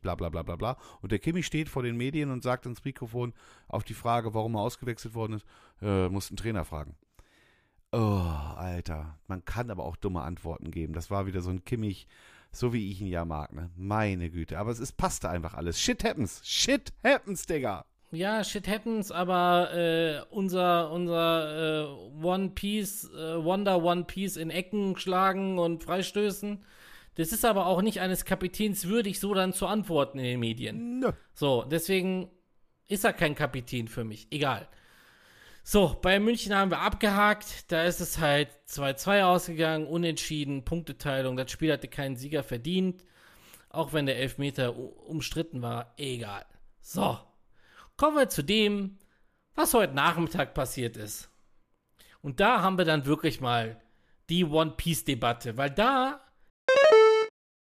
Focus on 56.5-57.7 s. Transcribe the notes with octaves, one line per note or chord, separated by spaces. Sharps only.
C5
C#5
D#5
A4